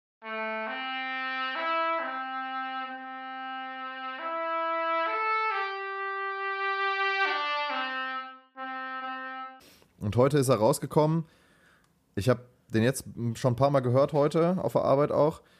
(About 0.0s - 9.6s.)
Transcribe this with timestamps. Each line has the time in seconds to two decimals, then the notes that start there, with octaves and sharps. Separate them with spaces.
0.24 A3
0.67 C4
1.55 E4
2.00 C4
2.86 C4
4.19 E4
5.07 A4
5.51 G4
7.26 D4
7.70 C4
8.57 C4
9.02 C4